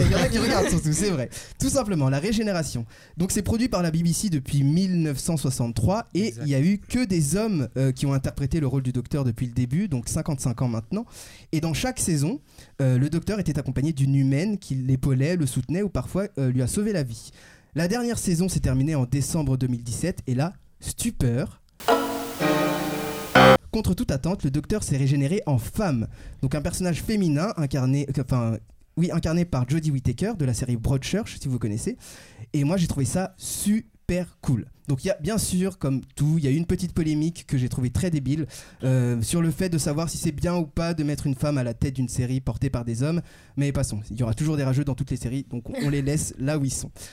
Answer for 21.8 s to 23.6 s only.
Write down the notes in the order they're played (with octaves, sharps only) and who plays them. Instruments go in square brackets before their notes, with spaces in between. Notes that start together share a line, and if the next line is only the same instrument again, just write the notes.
[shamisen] A#3 C#4 E4
[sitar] G2 D3 F3
[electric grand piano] C2 [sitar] C3 F#4 G4 [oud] C5 [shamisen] F#5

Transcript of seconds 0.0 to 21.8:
Il y en a qui regardent surtout, c'est vrai. Tout simplement, la régénération. Donc c'est produit par la BBC depuis 1963 et il y a eu que des hommes euh, qui ont interprété le rôle du docteur depuis le début, donc 55 ans maintenant. Et dans chaque saison, euh, le docteur était accompagné d'une humaine qui l'épaulait, le soutenait ou parfois euh, lui a sauvé la vie. La dernière saison s'est terminée en décembre 2017 et là, stupeur.